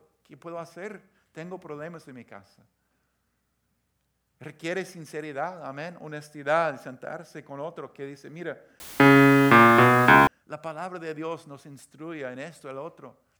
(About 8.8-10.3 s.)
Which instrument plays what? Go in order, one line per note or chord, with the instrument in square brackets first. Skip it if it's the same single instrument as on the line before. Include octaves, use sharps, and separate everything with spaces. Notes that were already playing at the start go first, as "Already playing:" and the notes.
[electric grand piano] C#3
A#2
B2
C#2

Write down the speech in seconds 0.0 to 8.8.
¿qué puedo hacer? Tengo problemas en mi casa. Requiere sinceridad, amén, honestidad, sentarse con otro que dice, mira,